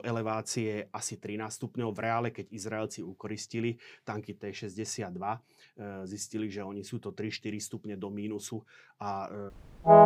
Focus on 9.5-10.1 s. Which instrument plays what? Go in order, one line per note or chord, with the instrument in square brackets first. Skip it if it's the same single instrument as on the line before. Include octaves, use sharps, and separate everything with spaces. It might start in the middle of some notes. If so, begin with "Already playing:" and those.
[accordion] E3 G#3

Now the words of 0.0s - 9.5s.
elevácie asi 13 stupňov. V reále, keď Izraelci ukoristili tanky T-62, e, zistili, že oni sú to 3-4 stupne do mínusu a